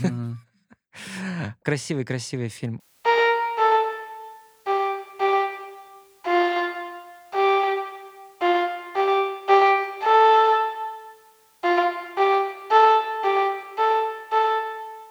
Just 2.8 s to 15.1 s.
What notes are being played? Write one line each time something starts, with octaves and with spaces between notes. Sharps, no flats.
A#4
A4
G4
G4
F4
G4
F4
G4
G4
A4
F4
G4
A4
G4
A4
A4